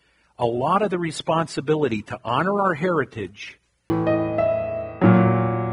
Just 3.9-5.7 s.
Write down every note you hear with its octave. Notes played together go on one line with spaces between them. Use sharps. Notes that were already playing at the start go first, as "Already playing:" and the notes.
Already playing: A2 E3
D#5
E5
A#2 F#3